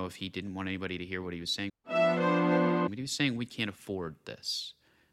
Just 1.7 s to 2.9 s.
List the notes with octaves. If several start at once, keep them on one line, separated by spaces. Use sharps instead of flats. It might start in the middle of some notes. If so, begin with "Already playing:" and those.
F3 B3 D4 E5
C5
C5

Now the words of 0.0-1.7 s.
if he didn't want anybody to hear what he was saying,